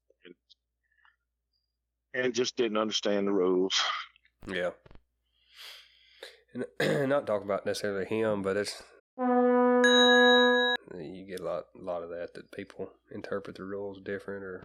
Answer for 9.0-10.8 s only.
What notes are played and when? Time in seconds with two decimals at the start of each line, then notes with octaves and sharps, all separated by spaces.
9.20 B3
9.84 G#6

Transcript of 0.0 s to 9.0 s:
and, and just didn't understand the rules. Yeah. And not talking about necessarily him, but it's